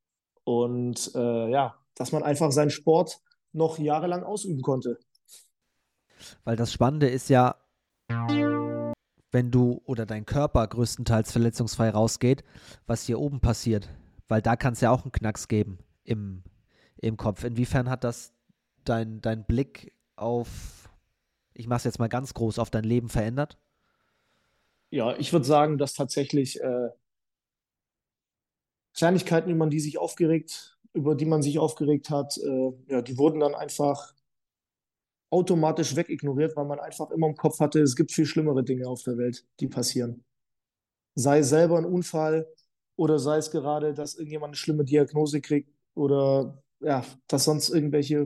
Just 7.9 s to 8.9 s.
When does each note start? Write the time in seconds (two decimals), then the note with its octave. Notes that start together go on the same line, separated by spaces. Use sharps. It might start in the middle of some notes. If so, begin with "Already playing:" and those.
8.09 A#2
8.28 D4